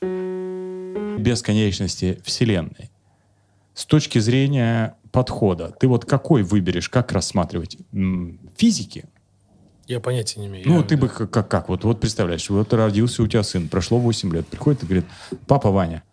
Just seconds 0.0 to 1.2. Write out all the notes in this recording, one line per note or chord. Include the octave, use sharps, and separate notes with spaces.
F#3
G#3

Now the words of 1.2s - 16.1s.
бесконечности Вселенной. С точки зрения подхода ты вот какой выберешь, как рассматривать? Физики? Я понятия не имею. Ну, Я- ты бы как, как, как? Вот, вот представляешь, вот родился у тебя сын, прошло 8 лет, приходит и говорит, папа Ваня,